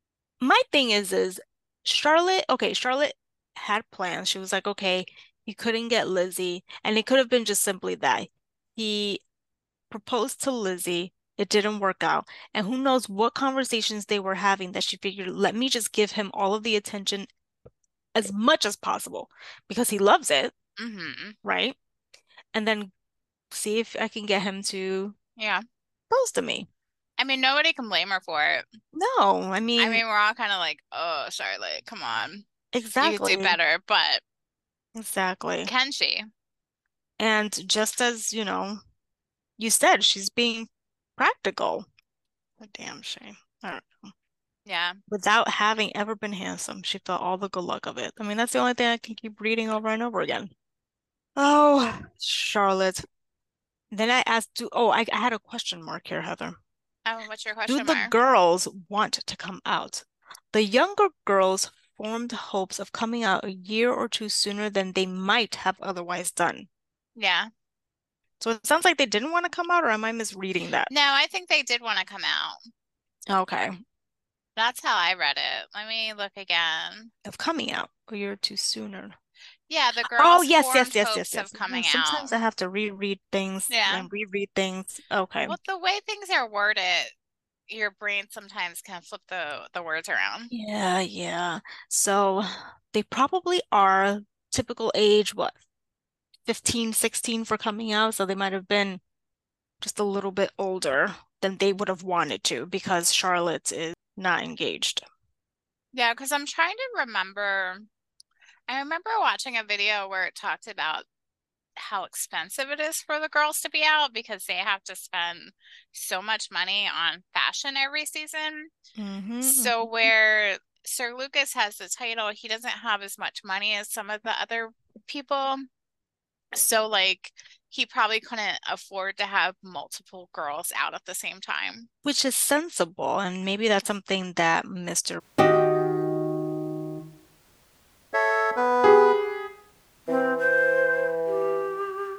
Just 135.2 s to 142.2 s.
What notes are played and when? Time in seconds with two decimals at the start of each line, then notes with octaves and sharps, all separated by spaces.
135.38 D#3 F#4 G4 D#5
138.14 A4 C#5 E5
138.57 B3 B4
138.84 G4 G#4
140.08 E3 C4
140.39 C5
141.27 G4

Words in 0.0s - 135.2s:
my thing is is Charlotte, okay, Charlotte had plans. She was like, okay, he couldn't get Lizzie, and it could have been just simply that he proposed to Lizzie. It didn't work out. And who knows what conversations they were having that she figured, let me just give him all of the attention as much as possible because he loves it, hmm right? And then see if I can get him to Yeah. propose to me. I mean, nobody can blame her for it. No, I mean, I mean, we're all kind of like, "Oh, Charlotte, come on. You could exactly, do better." But exactly. can she? And just as, you know, you said, she's being practical. A damn shame. I don't know. Yeah. Without having ever been handsome, she felt all the good luck of it. I mean, that's the only thing I can keep reading over and over again. Oh, Charlotte. Then I asked, do, oh, I, I had a question mark here, Heather. Oh, what's your question? Do the mark? girls want to come out? The younger girls formed hopes of coming out a year or two sooner than they might have otherwise done. Yeah. So it sounds like they didn't want to come out, or am I misreading that? No, I think they did want to come out. Okay. That's how I read it. Let me look again. Of coming out oh, a year or two sooner. Yeah, the oh, girls. Oh, yes, yes, yes, yes, yes. of mm-hmm. coming Yeah, sometimes out. I have to reread things Yeah. and reread things. Okay. Well, the way things are worded, your brain sometimes can flip the the words around. Yeah, yeah. So they probably are typical age, what, 15, 16 for coming out. So they might have been just a little bit older than they would have wanted to because Charlotte is not engaged. Yeah, because I'm trying to remember. I remember watching a video where it talked about how expensive it is for the girls to be out because they have to spend so much money on fashion every season. hmm So where Sir Lucas has the title, he doesn't have as much money as some of the other people. So like he probably couldn't afford to have multiple girls out at the same time. Which is sensible, and maybe that's something that Mr.